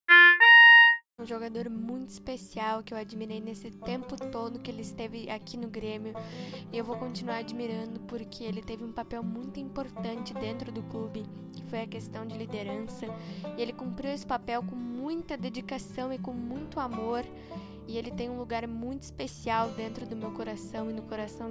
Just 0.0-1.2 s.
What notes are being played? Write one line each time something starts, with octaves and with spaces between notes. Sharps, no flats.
F4
A#5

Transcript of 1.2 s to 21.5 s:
um jogador muito especial que eu admirei nesse tempo todo que ele esteve aqui no Grêmio. E eu vou continuar admirando porque ele teve um papel muito importante dentro do clube, que foi a questão de liderança. E ele cumpriu esse papel com muita dedicação e com muito amor. E ele tem um lugar muito especial dentro do meu coração e no coração